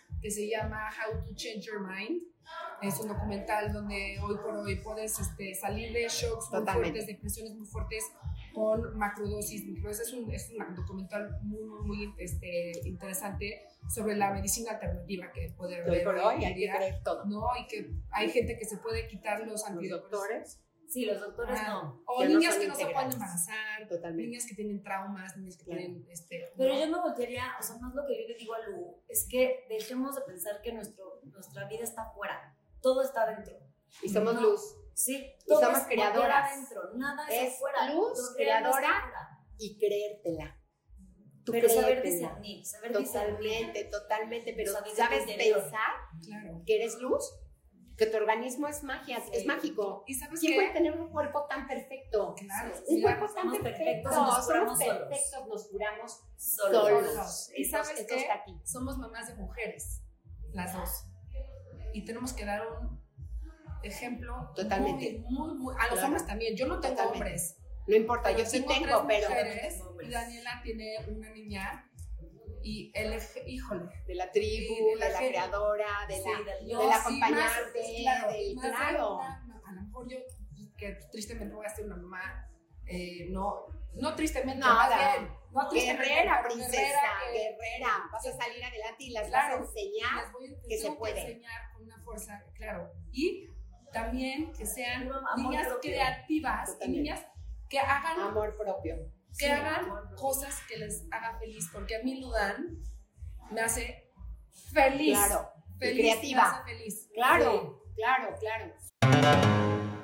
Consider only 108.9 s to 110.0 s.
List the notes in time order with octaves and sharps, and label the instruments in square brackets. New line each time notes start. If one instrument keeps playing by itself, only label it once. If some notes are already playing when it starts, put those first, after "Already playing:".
[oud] C3
D3
D3
F#2
G#2